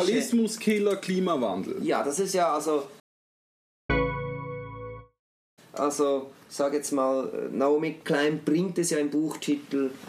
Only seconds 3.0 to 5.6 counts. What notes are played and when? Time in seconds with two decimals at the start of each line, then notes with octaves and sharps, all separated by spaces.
3.89 A1 C#3 B4 C#6